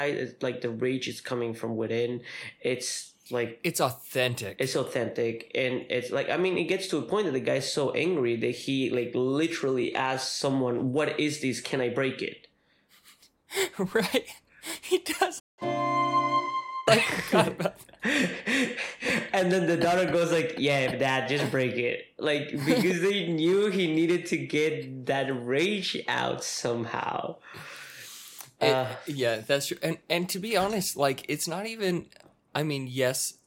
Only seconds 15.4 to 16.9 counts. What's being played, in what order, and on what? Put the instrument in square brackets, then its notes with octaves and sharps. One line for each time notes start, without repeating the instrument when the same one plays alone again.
[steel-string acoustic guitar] C3 D4 F4 [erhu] C6